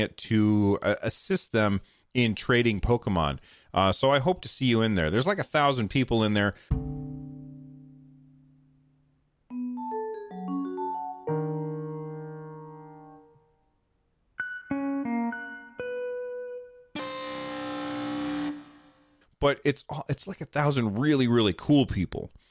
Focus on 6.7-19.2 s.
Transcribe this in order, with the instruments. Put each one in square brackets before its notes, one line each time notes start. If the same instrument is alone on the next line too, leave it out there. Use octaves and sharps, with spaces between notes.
[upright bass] D3 C4
[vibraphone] B3
A5
A4
G#4
F#3
C#4
F#4
A5
F#5
[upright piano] D#3 D4 [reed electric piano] A#4
[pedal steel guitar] F#6
C#4
A#3
F#6
B4
[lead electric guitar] D4 C5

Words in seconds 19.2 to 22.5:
but it's it's like a thousand really really cool people.